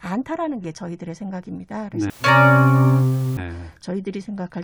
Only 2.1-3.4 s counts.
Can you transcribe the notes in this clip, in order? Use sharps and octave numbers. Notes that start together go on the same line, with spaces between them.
C3 C#4 D5 A#5